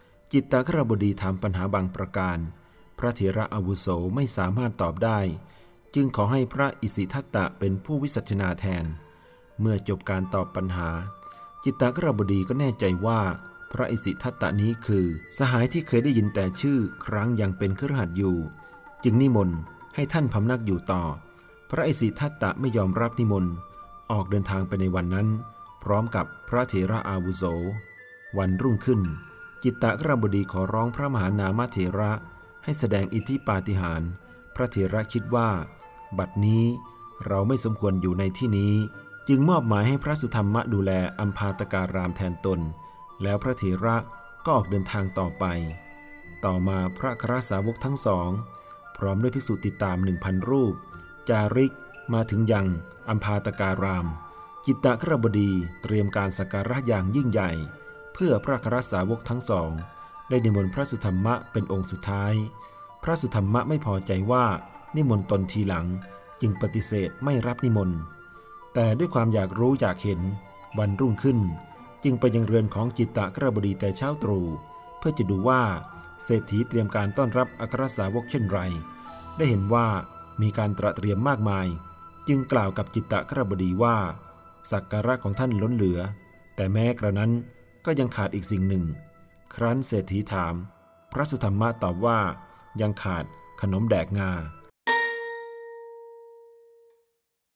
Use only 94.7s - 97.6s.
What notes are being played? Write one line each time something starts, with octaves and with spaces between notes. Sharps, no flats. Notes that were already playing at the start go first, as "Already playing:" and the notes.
A#4 A#5